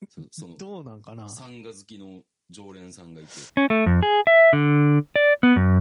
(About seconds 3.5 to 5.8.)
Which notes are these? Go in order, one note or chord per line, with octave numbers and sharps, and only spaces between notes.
C#4
A3
F2
G#4
E5
D3
D5
B3
F#2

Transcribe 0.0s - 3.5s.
そその、 どうなんかな？サンガ好きの常連さんがいて。